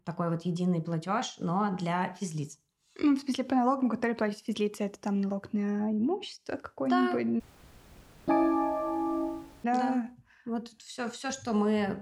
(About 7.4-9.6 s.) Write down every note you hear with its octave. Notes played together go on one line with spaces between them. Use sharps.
C#4 E4 D#5 G#5 A5 D6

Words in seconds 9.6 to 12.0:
да? да. Вот все, все, что мы